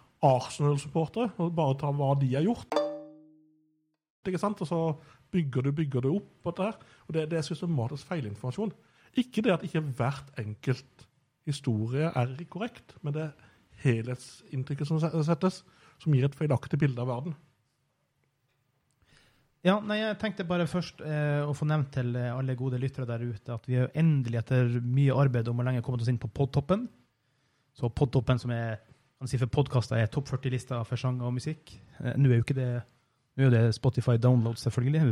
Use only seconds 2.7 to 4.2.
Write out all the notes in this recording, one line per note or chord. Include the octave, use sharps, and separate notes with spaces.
D#3 D5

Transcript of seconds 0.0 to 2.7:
Arsenal-supportere og bare ta hva de har gjort.